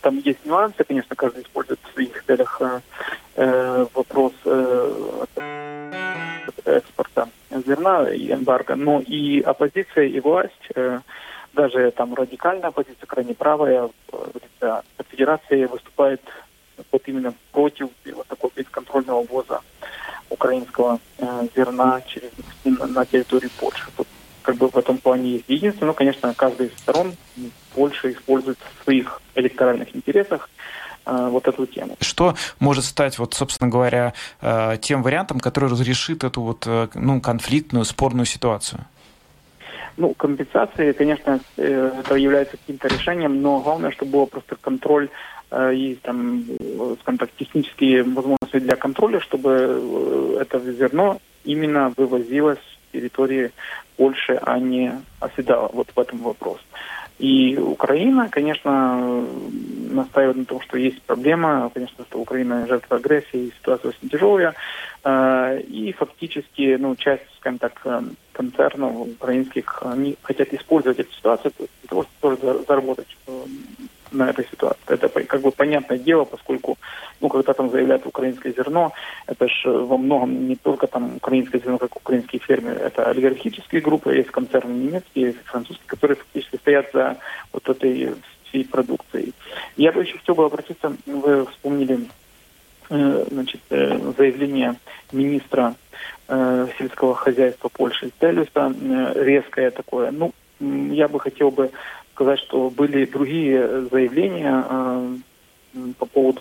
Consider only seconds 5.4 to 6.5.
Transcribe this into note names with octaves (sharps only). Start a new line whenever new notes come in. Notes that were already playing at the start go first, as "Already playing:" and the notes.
Already playing: D3
F#3
E3